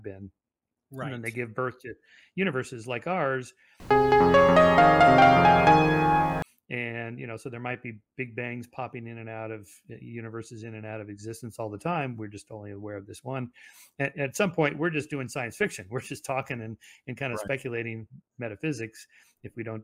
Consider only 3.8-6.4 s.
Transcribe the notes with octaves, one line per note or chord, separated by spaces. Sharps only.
C3 G#4
G#4
F2
C#5
F2
D#5
D#3 F5
F5
C3
G5
F5
F2
G#5
D#3 G#5